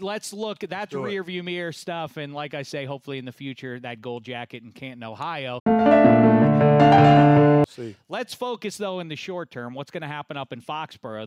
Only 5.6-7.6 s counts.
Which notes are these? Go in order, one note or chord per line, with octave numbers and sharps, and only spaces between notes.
A3 F5
F5
D4 D5
E5
A#2 E5
A3
D3
D3
D4 F5
G5
D3
F5
D4
D3